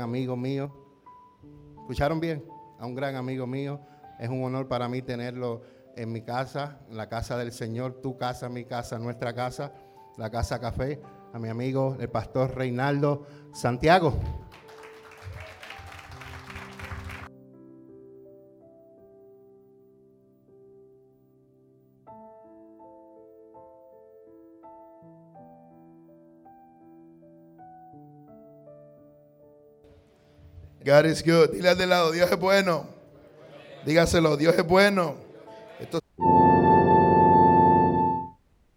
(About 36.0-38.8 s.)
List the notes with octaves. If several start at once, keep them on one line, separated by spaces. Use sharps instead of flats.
G1 F2 C3 A#3 F#4 A5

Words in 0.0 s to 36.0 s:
amigo mío. ¿Escucharon bien? A un gran amigo mío. Es un honor para mí tenerlo en mi casa, en la casa del Señor, tu casa, mi casa, nuestra casa, la Casa Café, a mi amigo el pastor Reinaldo Santiago. Dile al de lado, Dios es bueno. Dígaselo, Dios es bueno. Esto